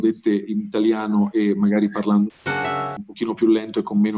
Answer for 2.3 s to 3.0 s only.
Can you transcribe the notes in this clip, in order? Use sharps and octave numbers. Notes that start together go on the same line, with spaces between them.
C#3 F#3 A#3 D4 F#5
E5